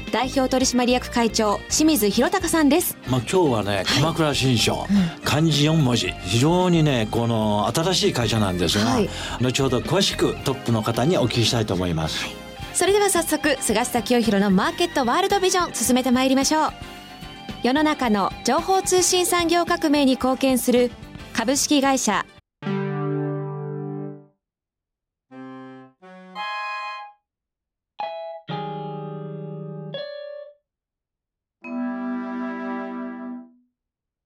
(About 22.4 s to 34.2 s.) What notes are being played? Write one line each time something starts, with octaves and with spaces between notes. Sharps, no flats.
D3 G3
C3 C4
F#3
D#5 E5 G#5 C6
E5 G#5
D#3 F#3 G3 G#4 G5 G#5
C#5 D5
G3 B3 E4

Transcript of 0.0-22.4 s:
代表取締役会長清水弘隆さんです。まあ今日はね、鎌倉新書、漢字4文字、非常にね、この新しい会社なんですが、はい、後ほど詳しくトップの方にお聞きしたいと思います。はい、それでは早速、菅下清弘のマーケットワールドビジョン進めてまいりましょう。世の中の情報通信産業革命に貢献する株式会社